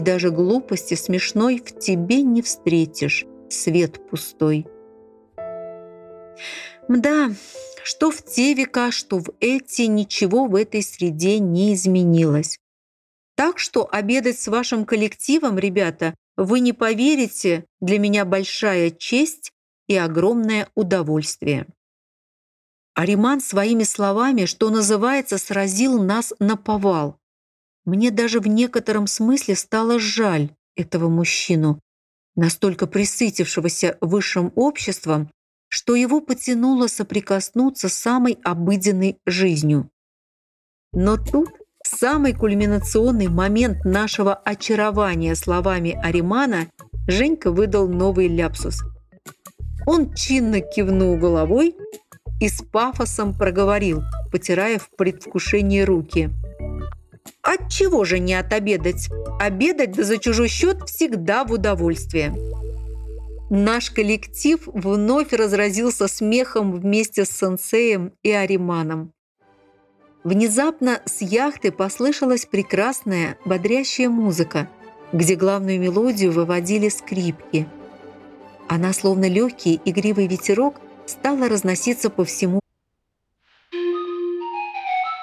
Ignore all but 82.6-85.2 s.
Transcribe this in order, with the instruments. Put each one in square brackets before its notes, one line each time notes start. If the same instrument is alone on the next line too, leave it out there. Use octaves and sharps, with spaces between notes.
[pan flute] F4
D#6
F4
A#5
G#5
G5
F#5
E6